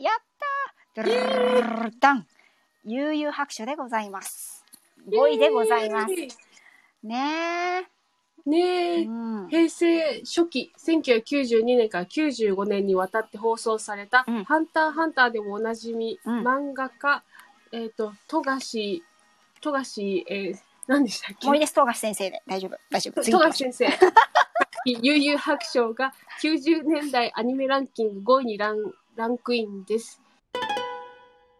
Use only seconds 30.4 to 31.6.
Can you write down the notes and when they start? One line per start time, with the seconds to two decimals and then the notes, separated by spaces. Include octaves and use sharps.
30.55 B4
30.62 A5
30.69 G#5
30.77 B4